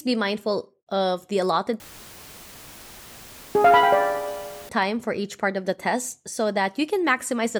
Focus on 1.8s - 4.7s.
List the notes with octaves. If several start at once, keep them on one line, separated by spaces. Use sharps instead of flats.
G#4
F5
B5
G5
D5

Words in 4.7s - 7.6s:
time for each part of the test so that you can maximize the